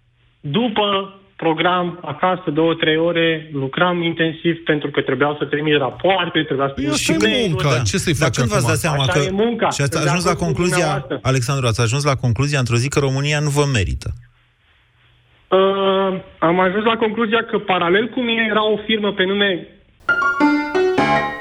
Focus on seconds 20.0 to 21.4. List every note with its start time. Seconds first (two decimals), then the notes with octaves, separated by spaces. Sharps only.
20.09 F6
20.22 C#6
20.40 D4
20.75 F#4
20.98 D2
21.16 A#6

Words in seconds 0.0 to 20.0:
După program, acasă, două, trei ore, lucram intensiv pentru că trebuiau să trimit rapoarte, trebuia să trimit asta e e-mail-uri. munca. Ce să-i Dar faci când v-ați acum? dat seama Așa că... e munca. Și ați Sunt de ajuns la acord cu concluzia, dumneavoastră. Alexandru, ați ajuns la concluzia într-o zi că România nu vă merită. Uh, am ajuns la concluzia că paralel cu mine era o firmă pe nume